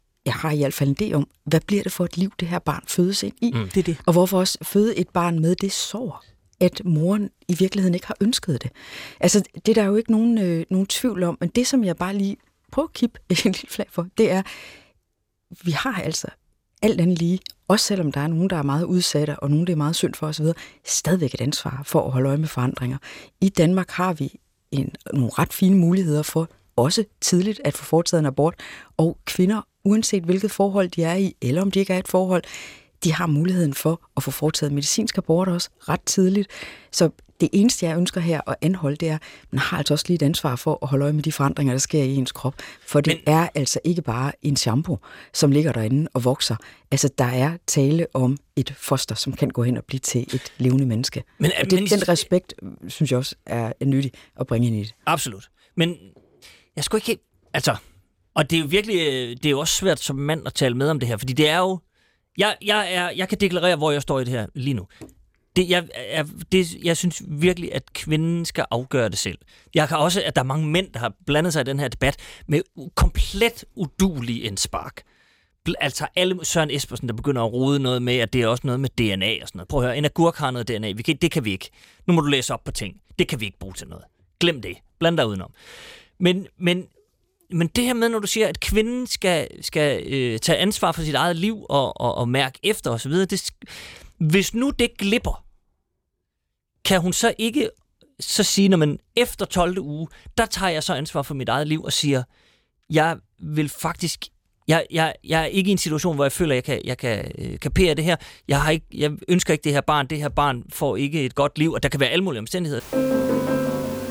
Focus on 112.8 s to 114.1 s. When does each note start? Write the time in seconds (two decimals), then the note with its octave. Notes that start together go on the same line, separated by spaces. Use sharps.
112.93 D3 C4
113.11 G1 C4
113.29 D3 B3
113.47 D3 C4
113.65 G1
113.84 G1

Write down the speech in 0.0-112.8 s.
jeg har i hvert fald en idé om, hvad bliver det for et liv, det her barn fødes ind i? Mm. Det er det. Og hvorfor også føde et barn med det sår, at moren i virkeligheden ikke har ønsket det. Altså, det er der jo ikke nogen, øh, nogen tvivl om, men det, som jeg bare lige prøver at kippe en lille flag for, det er, vi har altså alt andet lige, også selvom der er nogen, der er meget udsatte, og nogen, der er meget synd for osv., stadigvæk et ansvar for at holde øje med forandringer. I Danmark har vi en, nogle ret fine muligheder for også tidligt at få foretaget en abort, og kvinder, uanset hvilket forhold de er i, eller om de ikke er et forhold, de har muligheden for at få foretaget medicinsk abort også ret tidligt. Så det eneste, jeg ønsker her at anholde, det er, at man har altså også lige et ansvar for at holde øje med de forandringer, der sker i ens krop. For det Men... er altså ikke bare en shampoo, som ligger derinde og vokser. Altså, der er tale om et foster, som kan gå hen og blive til et levende menneske. Men, og det, men, den respekt, synes jeg også, er, nyttig at bringe ind i det. Absolut. Men jeg skulle ikke... Altså, og det er jo virkelig... Det er jo også svært som mand at tale med om det her, fordi det er jo... Jeg, jeg, er, jeg kan deklarere, hvor jeg står i det her lige nu det, jeg, jeg, det, jeg synes virkelig, at kvinden skal afgøre det selv. Jeg kan også, at der er mange mænd, der har blandet sig i den her debat med komplet udulig en spark. Altså alle Søren Espersen, der begynder at rode noget med, at det er også noget med DNA og sådan noget. Prøv at høre, en agurk har noget DNA. Vi kan, det kan vi ikke. Nu må du læse op på ting. Det kan vi ikke bruge til noget. Glem det. Bland dig udenom. Men, men, men det her med, når du siger, at kvinden skal, skal øh, tage ansvar for sit eget liv og, og, og mærke efter osv., det, hvis nu det glipper, kan hun så ikke så sige, når man efter 12. uge, der tager jeg så ansvar for mit eget liv og siger, jeg vil faktisk jeg, jeg, jeg er ikke i en situation, hvor jeg føler, at jeg kan, jeg kan øh, kapere det her. Jeg, har ikke, jeg ønsker ikke det her barn. Det her barn får ikke et godt liv, og der kan være alle mulige omstændigheder